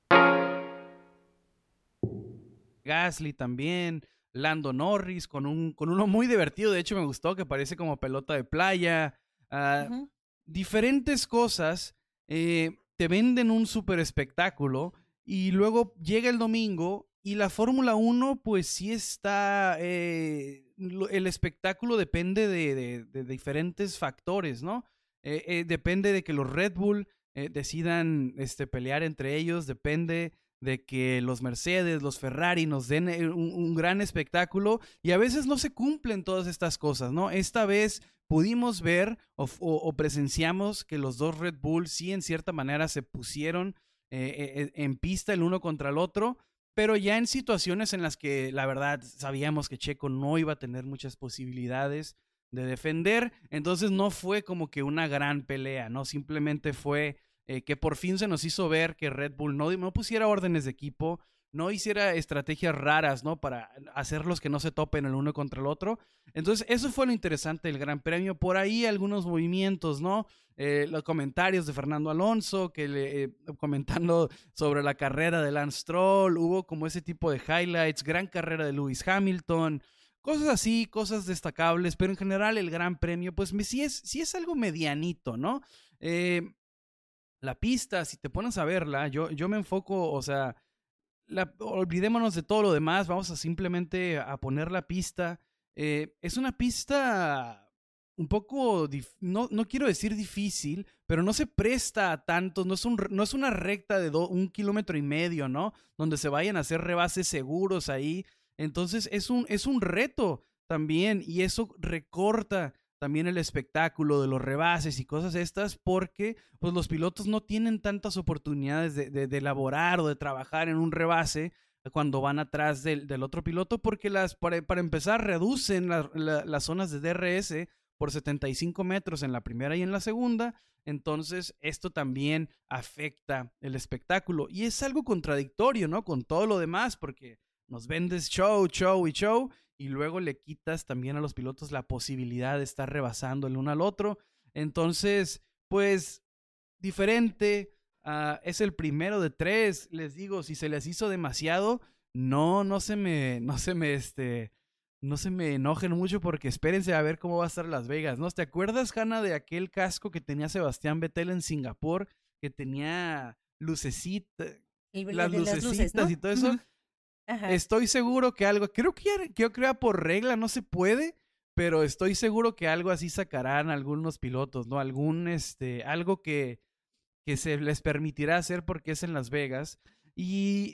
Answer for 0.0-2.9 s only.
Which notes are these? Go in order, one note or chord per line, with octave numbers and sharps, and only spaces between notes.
F3 C#4 G#4 A#4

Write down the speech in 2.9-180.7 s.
Gasly también. Lando Norris con, un, con uno muy divertido. De hecho, me gustó que parece como pelota de playa. Ah, diferentes cosas te venden un super espectáculo. Y luego llega el domingo y la Fórmula 1, pues sí está el espectáculo depende de, diferentes factores, ¿no? Eh, eh, depende de que los Red Bull eh, decidan este, pelear entre ellos, depende de que los Mercedes, los Ferrari nos den un, gran espectáculo y a veces no se cumplen todas estas cosas, ¿no? Esta vez pudimos ver o, presenciamos que los dos Red Bull sí en cierta manera se pusieron en pista el uno contra el otro, pero ya en situaciones en las que la verdad sabíamos que Checo no iba a tener muchas posibilidades de defender, entonces no fue como que una gran pelea, ¿no? Simplemente fue eh, que por fin se nos hizo ver que Red Bull no, no pusiera órdenes de equipo, no hiciera estrategias raras, ¿no? Para hacerlos que no se topen el uno contra el otro. Entonces, eso fue lo interesante del Gran Premio. Por ahí algunos movimientos, ¿no? Eh, los comentarios de Fernando Alonso, que le, eh, comentando sobre la carrera de Lance Stroll, hubo como ese tipo de highlights, gran carrera de Lewis Hamilton, cosas así, cosas destacables, pero en general el Gran Premio, pues sí es, sí es algo medianito, ¿no? Eh, la pista, si te pones a verla, yo, yo me enfoco, o sea, olvidémonos de todo lo demás, vamos a simplemente a poner la pista. Eh, es una pista un poco, no, no, quiero decir difícil, pero no se presta a tanto, no es, no es una recta de un kilómetro y medio, ¿no? Donde se vayan a hacer rebases seguros ahí. Entonces es un, es un reto también y eso recorta también el espectáculo de los rebases y cosas estas porque pues los pilotos no tienen tantas oportunidades de, de, elaborar o de trabajar en un rebase cuando van atrás del, del otro piloto porque las para, para empezar reducen las zonas de DRS por 75 metros en la primera y en la segunda, entonces esto también afecta el espectáculo. Y es algo contradictorio, ¿no? Con todo lo demás, porque nos vendes show, show y show, y luego le quitas también a los pilotos la posibilidad de estar rebasando el uno al otro. Entonces, pues, diferente. Ah, es el primero de tres. Les digo, si se les hizo demasiado, no, no se me, no se me, este, no se me enojen mucho porque espérense a ver cómo va a estar Las Vegas, ¿no? ¿Te acuerdas, Hanna, de aquel casco que tenía Sebastián Vettel en Singapur? Que tenía lucecita, las lucecitas y todo eso. Estoy seguro que algo, creo que, yo creo por regla no se puede, pero estoy seguro que algo así sacarán algunos pilotos, ¿no? Algún, este, algo que, que se les permitirá hacer porque es en Las Vegas. Y